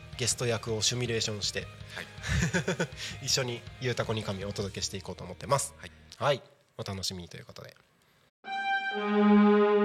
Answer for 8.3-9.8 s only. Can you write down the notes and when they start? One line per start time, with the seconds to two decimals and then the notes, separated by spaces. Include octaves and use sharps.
8.49 G5
8.97 G#3